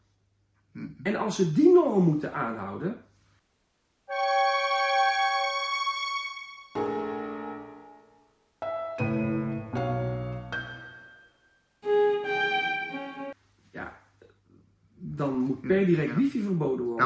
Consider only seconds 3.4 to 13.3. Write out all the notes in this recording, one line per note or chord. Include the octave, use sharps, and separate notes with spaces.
C#5 G5 C#6
A#1 A3 G#4 A#4
E5
F#1 A2 B4 D#7
B1 F#3 C#5 F5
G6
G#4
G5
C#4